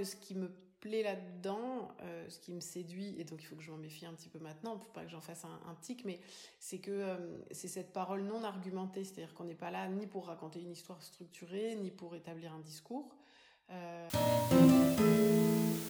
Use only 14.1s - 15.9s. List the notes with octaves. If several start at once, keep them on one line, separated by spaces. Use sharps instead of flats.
A#2 D4 D#4
D2 E3 F3 C4
D5 E5
E3 A3 G#4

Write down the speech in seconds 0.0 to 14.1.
ce qui me plaît là-dedans, euh, ce qui me séduit, et donc il faut que je m'en méfie un petit peu maintenant, pour pas que j'en fasse un, un, tic, mais c'est que euh, c'est cette parole non argumentée, c'est-à-dire qu'on n'est pas là ni pour raconter une histoire structurée, ni pour établir un discours,